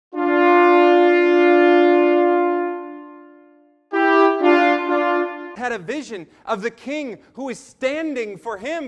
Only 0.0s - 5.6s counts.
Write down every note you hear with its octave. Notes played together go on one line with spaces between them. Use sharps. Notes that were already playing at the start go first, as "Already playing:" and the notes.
D4 F4
E4 G4
D4 F4
D4 F4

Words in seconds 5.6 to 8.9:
had a vision of the king who is standing for him